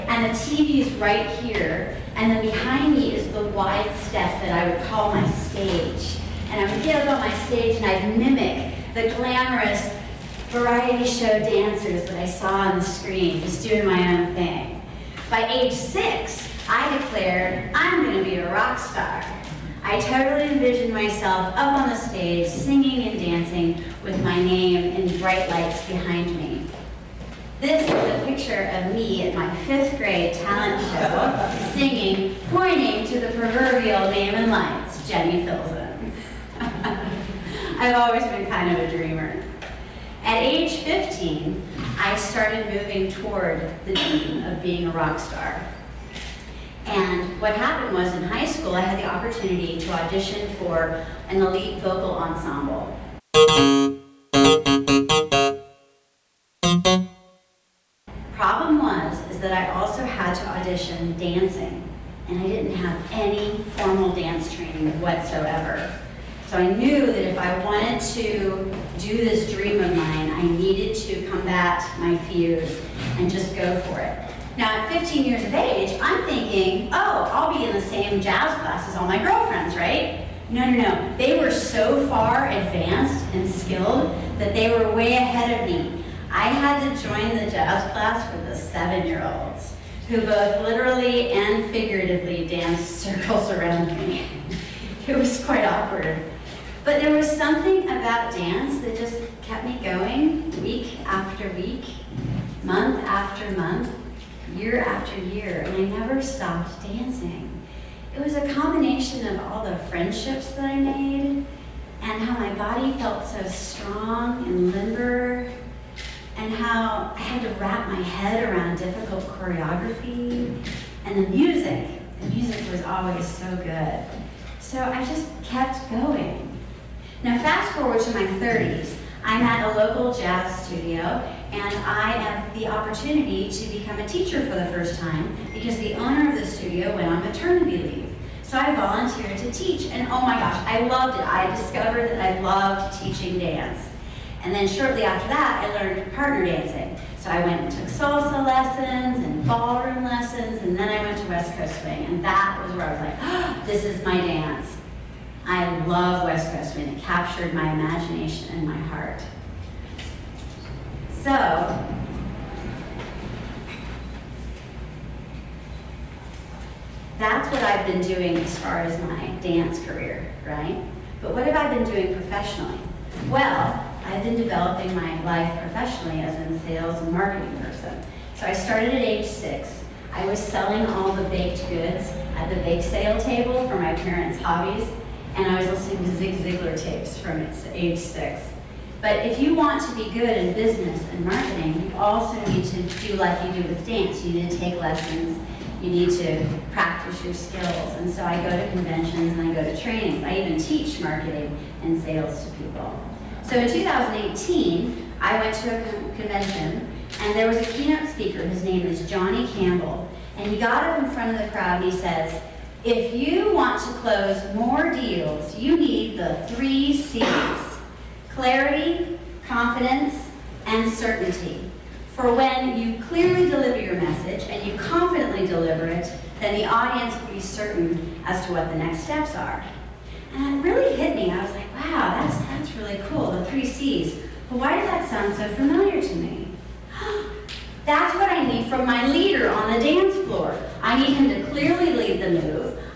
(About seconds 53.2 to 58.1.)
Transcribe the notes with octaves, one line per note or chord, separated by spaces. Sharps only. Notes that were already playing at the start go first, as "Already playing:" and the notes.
D#3
D#3
C#3
C#3
D#3
C#3
C#3
D#3
C#3
F3
F#3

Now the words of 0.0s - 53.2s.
And the TV is right here. And then behind me is the wide step that I would call my stage. And I would get up on my stage and I'd mimic the glamorous variety show dancers that I saw on the screen, just doing my own thing. By age six, I declared, I'm going to be a rock star. I totally envisioned myself up on the stage, singing and dancing with my name in bright lights behind me. This is a picture of me at my fifth grade talent show, singing, pointing to the proverbial name in lights, Jenny Filzen. I've always been kind of a dreamer. At age 15, I started moving toward the dream of being a rock star. And what happened was in high school, I had the opportunity to audition for an elite vocal ensemble.